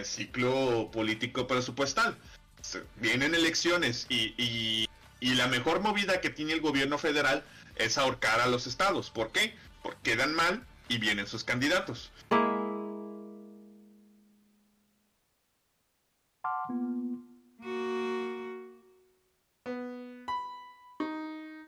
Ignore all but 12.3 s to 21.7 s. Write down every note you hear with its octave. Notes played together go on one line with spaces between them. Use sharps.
G#3 A#3 E4 E5
F#5 A5 C6 D6 F6
A#3 B3 F4
A#3 F#4
B3
B5
D#4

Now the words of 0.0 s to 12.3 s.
el ciclo político presupuestal. Vienen elecciones y, la mejor movida que tiene el gobierno federal es ahorcar a los estados. ¿Por qué? Porque quedan mal y vienen sus candidatos.